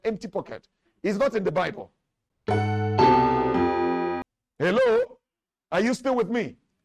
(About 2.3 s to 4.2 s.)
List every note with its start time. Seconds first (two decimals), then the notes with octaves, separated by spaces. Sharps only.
2.48 G#2 A4 F#5
2.99 C2 B2 C4 G4 A4 A5
3.54 F2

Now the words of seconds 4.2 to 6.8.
Hello? Are you still with me?